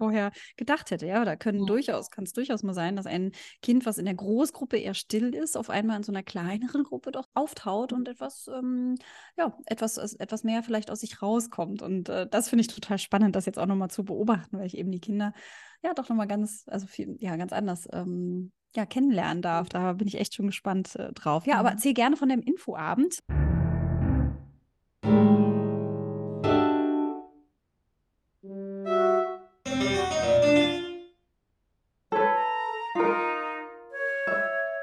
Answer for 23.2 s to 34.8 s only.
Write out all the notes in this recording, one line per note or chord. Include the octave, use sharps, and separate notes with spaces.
C#2 D3 E3 F3
F1 E3
C#2 A2 C#3 C4
A2 D#3 G3 G#3
D4 F#4 G4 A4 D#5 E5
G3
F#4 E5
C4
G3
F#4
D#4
A#2
D4
F4
A4 B4 C#5
A#5
D#4 F4 A#4
C#5
E5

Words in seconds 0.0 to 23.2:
vorher gedacht hätte. Ja, da können ja. durchaus, kann es durchaus mal sein, dass ein Kind, was in der Großgruppe eher still ist, auf einmal in so einer kleineren Gruppe doch auftaut und etwas, ähm, ja, etwas, etwas mehr vielleicht aus sich rauskommt. Und äh, das finde ich total spannend, das jetzt auch nochmal zu beobachten, weil ich eben die Kinder ja doch nochmal ganz, also viel, ja, ganz anders ähm, ja, kennenlernen darf. Da bin ich echt schon gespannt äh, drauf. Ja, mhm. aber erzähl gerne von dem Infoabend.